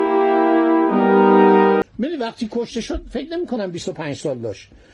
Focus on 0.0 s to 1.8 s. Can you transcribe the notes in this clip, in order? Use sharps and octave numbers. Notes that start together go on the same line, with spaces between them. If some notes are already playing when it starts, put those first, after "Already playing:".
Already playing: A#3 E4 G4
G3 B3 D#4 A#4